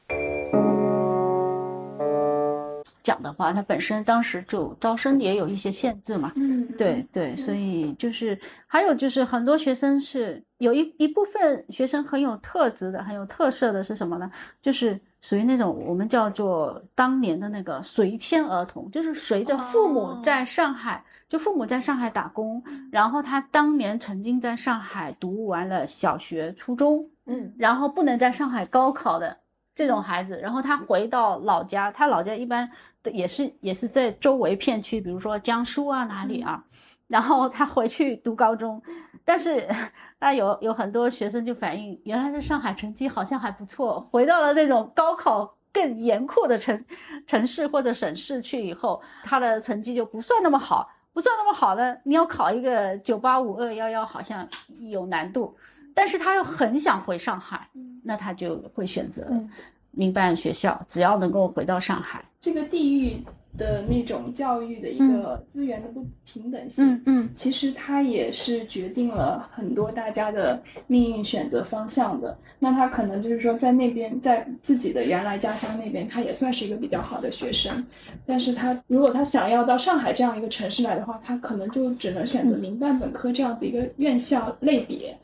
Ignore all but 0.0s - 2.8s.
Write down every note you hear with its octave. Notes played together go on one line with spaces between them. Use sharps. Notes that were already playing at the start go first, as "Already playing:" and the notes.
D2 D7
C#3 F#3 G#3
D3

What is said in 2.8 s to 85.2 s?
讲的话，他本身当时就招生也有一些限制嘛。嗯，对对，所以就是还有就是很多学生是有一一部分学生很有特质的、很有特色的是什么呢？就是属于那种我们叫做当年的那个随迁儿童，就是随着父母哦在上海，就父母在上海打工，然后他当年曾经在上海读完了小学、初中，嗯，然后不能在上海高考的这种孩子，然后他回到老家，他老家一般的也是也是在周围片区，比如说江苏啊哪里啊，然后他回去读高中，但是那有有很多学生就反映，原来在上海成绩好像还不错，回到了那种高考。更严酷的城城市或者省市去以后，他的成绩就不算那么好，不算那么好呢，你要考一个九八五二幺幺，好像有难度。但是他又很想回上海，那他就会选择嗯民办学校，只要能够回到上海。这个地域的那种教育的一个资源的不平等性，嗯嗯其实它也是决定了很多大家的命运选择方向的。那他可能就是说，在那边，在自己的原来家乡那边，他也算是一个比较好的学生。但是他如果他想要到上海这样一个城市来的话，他可能就只能选择民办本科这样子一个院校类别。